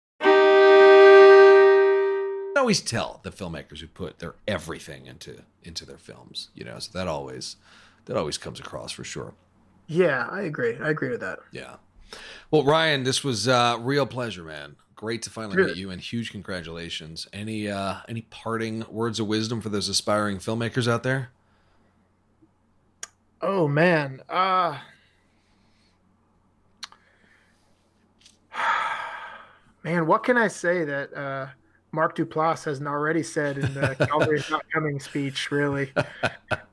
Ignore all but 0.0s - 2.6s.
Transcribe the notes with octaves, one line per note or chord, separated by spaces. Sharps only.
D#4 G4